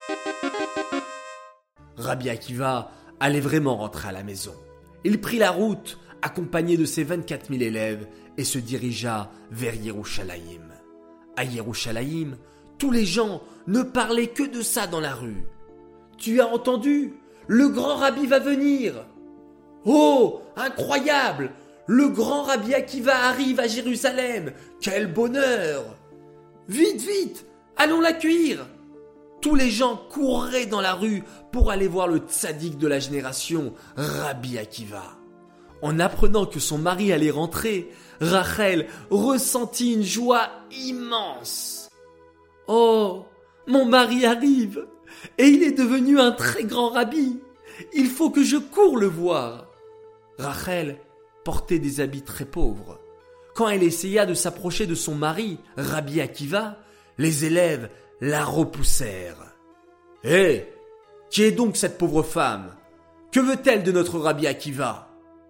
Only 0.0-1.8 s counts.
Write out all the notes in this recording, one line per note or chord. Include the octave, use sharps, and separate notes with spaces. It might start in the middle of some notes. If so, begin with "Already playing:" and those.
Already playing: C5 D#5
D#4 G4
D#4 G4
C#4 F4
G#4
D#4 G4
D#4 G4
C#4 F4